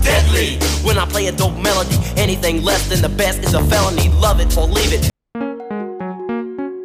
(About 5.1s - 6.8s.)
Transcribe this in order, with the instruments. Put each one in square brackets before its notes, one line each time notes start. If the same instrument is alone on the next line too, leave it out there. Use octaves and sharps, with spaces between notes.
[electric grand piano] A#3
[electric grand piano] C#4 [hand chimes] A#4
[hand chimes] F#5
[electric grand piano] G#3
[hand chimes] F#4
[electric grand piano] F#3 [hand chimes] G#5
[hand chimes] F#4
[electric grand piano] A#3
[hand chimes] F#4
[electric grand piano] C#4 [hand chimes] F#4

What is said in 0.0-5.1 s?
Deadly! When I play a dope melody, anything less than the best is a felony. Love it or leave it.